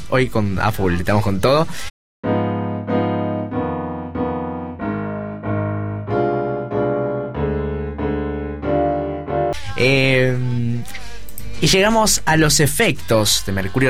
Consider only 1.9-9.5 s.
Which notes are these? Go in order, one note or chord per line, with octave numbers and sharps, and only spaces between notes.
G#2 F3 B3 D#4
G#2 F3 B3 D#4
F2 D#3 B3
F2 D#3 B3
G#1 G#2 D#3
G#1 G#2 D#3
C2 B2 G#3 D4 F4
C2 B2 G#3 D4 F4
D2 D3 G#3
D2 D3 G#3
D#2 D3 G3 D4 F4
D#2 D3 G3 D4 F4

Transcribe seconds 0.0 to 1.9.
hoy con a full, estamos con todo.